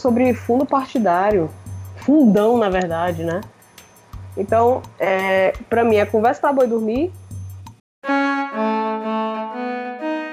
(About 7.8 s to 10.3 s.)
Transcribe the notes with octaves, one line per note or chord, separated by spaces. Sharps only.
C#4
A3
A3
B3
D#4